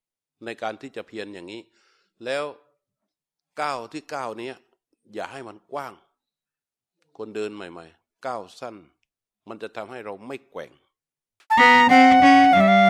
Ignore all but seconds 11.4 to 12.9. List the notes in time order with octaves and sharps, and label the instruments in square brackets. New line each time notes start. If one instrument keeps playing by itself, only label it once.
[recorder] A5
[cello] B3 [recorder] A#5
[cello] C4 [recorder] F#5
[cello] C#4
[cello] G3 [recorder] F5
[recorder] E5
F5